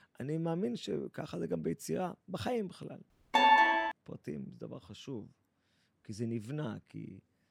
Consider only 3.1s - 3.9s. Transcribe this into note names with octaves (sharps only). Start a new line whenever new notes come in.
C#5 A5
E4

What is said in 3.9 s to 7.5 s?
פרטים זה דבר חשוב, כי זה נבנה, כי,